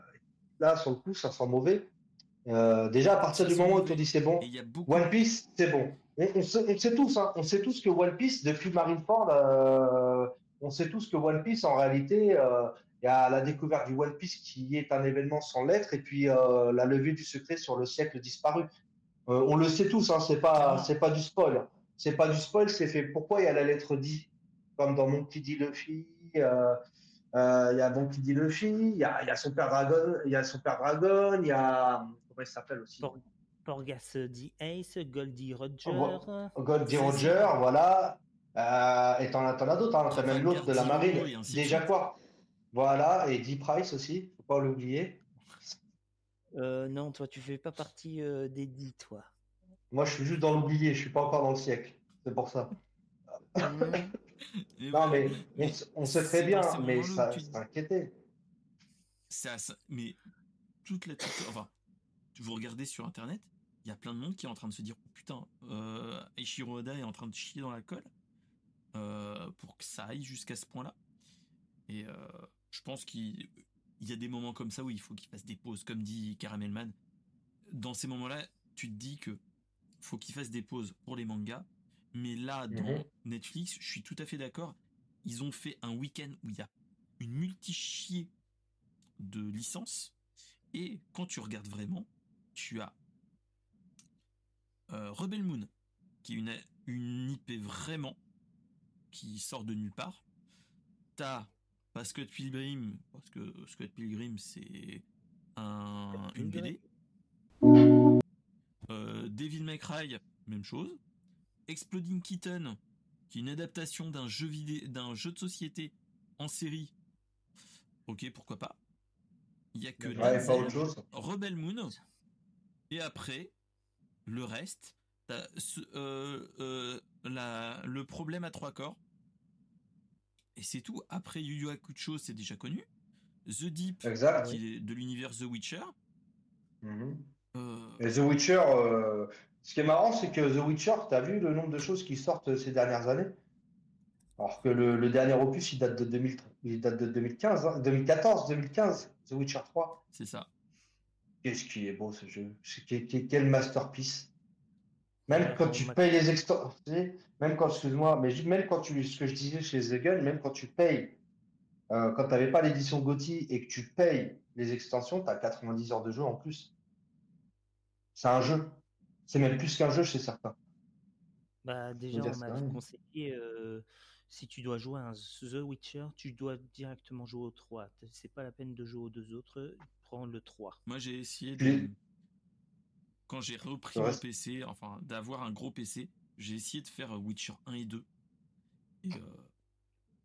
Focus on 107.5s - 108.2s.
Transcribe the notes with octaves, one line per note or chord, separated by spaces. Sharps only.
B2 D4
D4